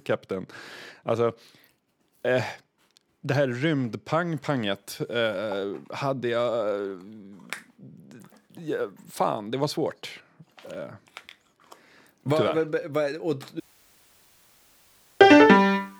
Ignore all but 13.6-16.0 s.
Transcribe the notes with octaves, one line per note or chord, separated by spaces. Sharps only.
G4
D4
A4
G3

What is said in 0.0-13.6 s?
captain. Alltså, eh, det här rymdpang-panget eh, hade jag... Eh, fan, det var svårt. Eh, va, va, va, och,